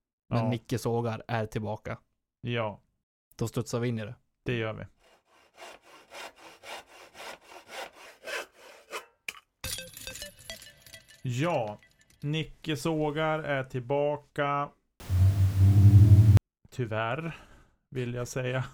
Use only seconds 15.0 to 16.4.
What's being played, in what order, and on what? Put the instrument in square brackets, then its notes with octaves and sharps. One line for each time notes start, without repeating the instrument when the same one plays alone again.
[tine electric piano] F#2
G2
G2
A2
G2
F#2 A2